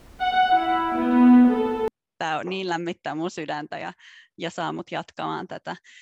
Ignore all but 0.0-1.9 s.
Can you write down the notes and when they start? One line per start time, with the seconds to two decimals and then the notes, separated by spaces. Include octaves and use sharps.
0.20 F#5
0.51 E4
0.99 B3
1.50 A4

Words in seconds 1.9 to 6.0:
tämä on niin lämmittää mun sydäntä ja, ja saa mut jatkamaan tätä.